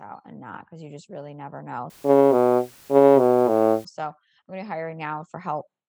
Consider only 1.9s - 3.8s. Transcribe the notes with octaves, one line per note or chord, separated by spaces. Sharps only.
C#3
B2
C#3
B2
A2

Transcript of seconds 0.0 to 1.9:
out and not because you just really never know.